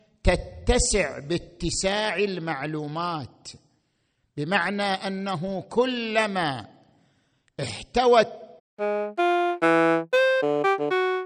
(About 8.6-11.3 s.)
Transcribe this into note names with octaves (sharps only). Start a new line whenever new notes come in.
G#3
F4
E3
C5
D3
G4
D3
F#4